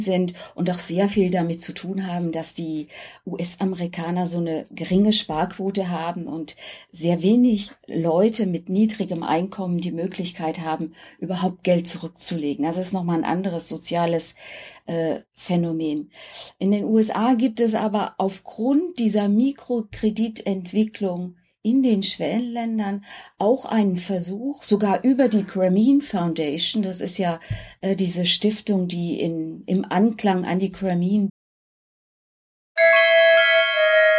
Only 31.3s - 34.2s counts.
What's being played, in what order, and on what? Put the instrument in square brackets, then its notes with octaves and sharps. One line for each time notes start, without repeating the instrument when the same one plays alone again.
[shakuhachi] E5 [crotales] G#6 C7 C#7
[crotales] C#6 D#7 G7
F6 C#7 G7
[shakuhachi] D#5